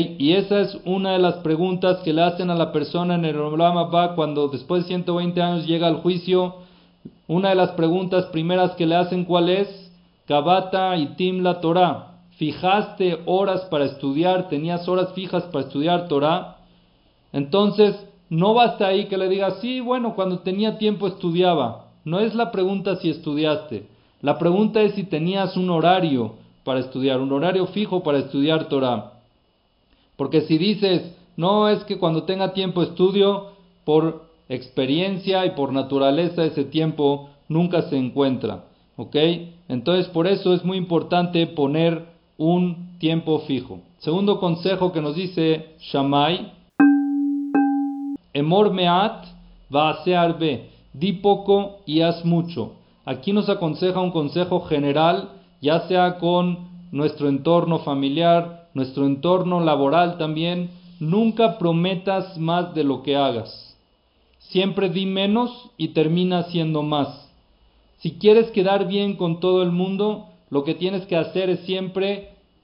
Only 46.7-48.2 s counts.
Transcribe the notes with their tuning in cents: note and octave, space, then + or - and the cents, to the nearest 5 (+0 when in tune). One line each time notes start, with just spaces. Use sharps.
C#4 +40
C#4 +25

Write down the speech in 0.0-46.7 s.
Y esa es una de las preguntas que le hacen a la persona en el Olam Abba cuando después de 120 años llega al juicio. Una de las preguntas primeras que le hacen, ¿cuál es? Kabata y Tim la Torah. ¿Fijaste horas para estudiar? ¿Tenías horas fijas para estudiar Torah? Entonces, no basta ahí que le digas, sí, bueno, cuando tenía tiempo estudiaba. No es la pregunta si estudiaste. La pregunta es si tenías un horario para estudiar, un horario fijo para estudiar Torah. Porque si dices, no es que cuando tenga tiempo estudio, por experiencia y por naturaleza ese tiempo nunca se encuentra. ¿Ok? Entonces por eso es muy importante poner un tiempo fijo. Segundo consejo que nos dice Shammai